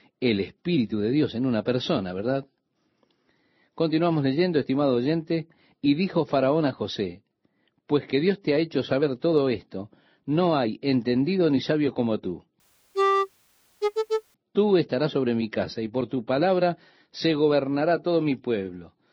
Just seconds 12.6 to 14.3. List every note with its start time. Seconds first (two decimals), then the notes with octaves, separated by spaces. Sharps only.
12.96 G4
13.82 G#4
13.96 A4
14.10 A4